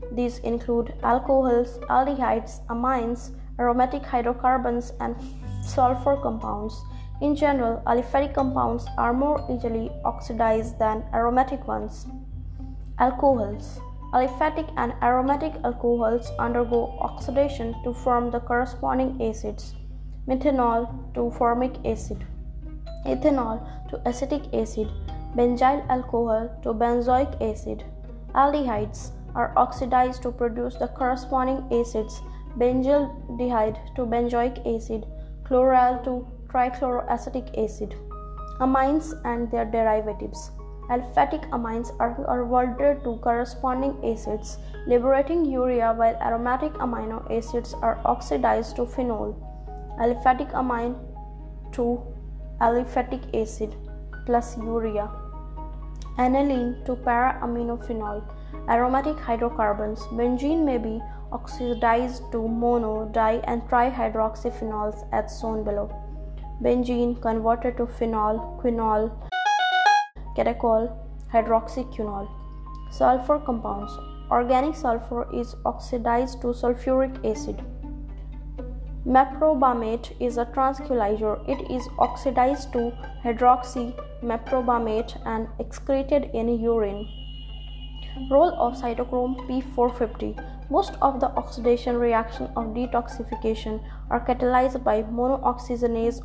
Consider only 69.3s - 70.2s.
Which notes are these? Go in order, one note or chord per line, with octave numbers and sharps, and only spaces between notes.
F#5
G#5
F#5
F#5
G#5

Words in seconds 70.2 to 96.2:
catechol, hydroxyquinol. Sulfur compounds. Organic sulfur is oxidized to sulfuric acid. Meprobamate is a tranquilizer. It is oxidized to hydroxy meprobamate and excreted in urine. Role of cytochrome P450 Most of the oxidation reaction of detoxification are catalyzed by monooxygenase